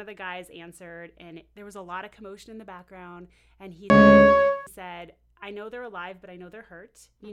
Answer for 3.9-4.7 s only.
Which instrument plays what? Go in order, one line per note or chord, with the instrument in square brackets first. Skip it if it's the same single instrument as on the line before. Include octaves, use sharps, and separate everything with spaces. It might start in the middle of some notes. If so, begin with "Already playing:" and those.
Already playing: [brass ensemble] D2 C#3 G#3 [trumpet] C#5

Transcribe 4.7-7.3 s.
said, I know they're alive, but I know they're hurt. You